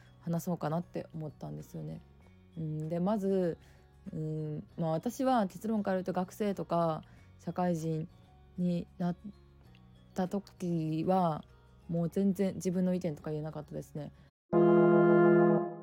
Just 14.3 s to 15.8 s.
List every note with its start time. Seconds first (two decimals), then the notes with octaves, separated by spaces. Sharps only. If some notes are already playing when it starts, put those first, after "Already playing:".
14.53 E3 G#3 F4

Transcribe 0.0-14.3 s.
話そうかなって思ったんですよね。うん、でまずうんまあ、私は結論から言うと学生とか社会人になった時はもう全然自分の意見とか言えなかったですね。